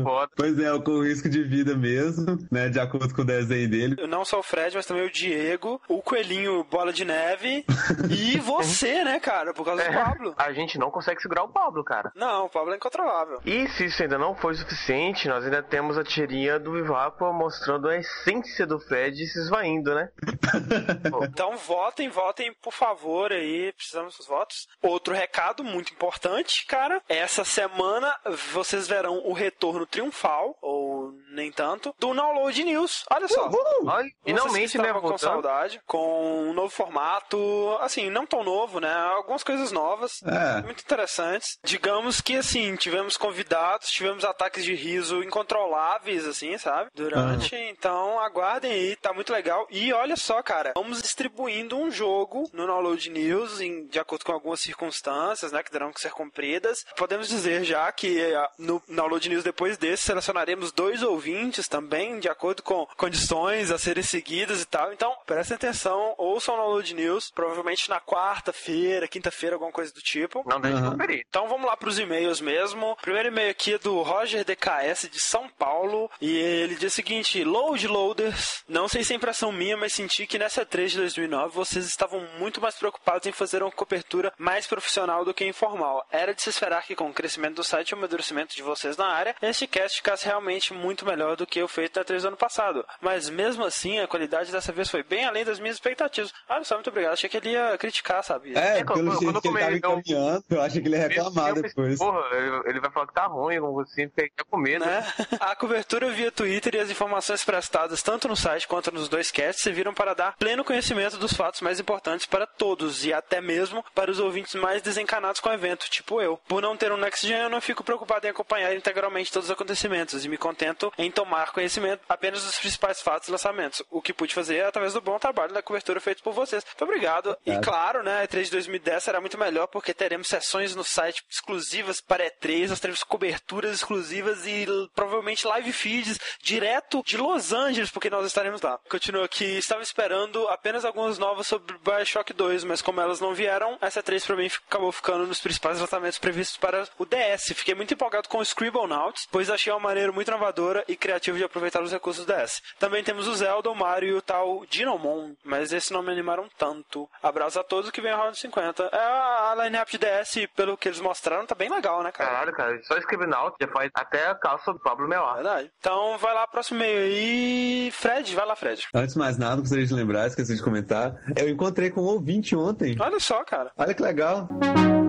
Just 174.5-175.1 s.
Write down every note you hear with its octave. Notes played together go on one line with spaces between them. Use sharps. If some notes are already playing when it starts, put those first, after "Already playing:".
Already playing: G#2 F#3 C#4
C#4
G#2 F#3 D#4